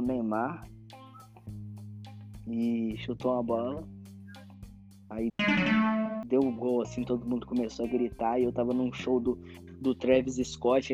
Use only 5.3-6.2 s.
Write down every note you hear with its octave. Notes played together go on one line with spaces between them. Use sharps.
G#3
D4
F#3
A3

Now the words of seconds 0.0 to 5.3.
Neymar e chutou uma bola. Aí